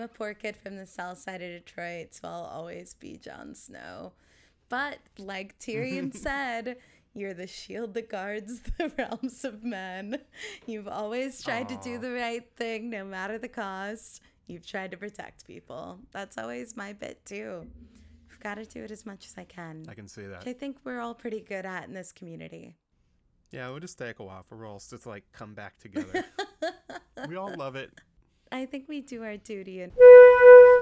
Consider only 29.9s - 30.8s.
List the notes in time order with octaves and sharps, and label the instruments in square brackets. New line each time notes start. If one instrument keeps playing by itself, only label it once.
[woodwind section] B4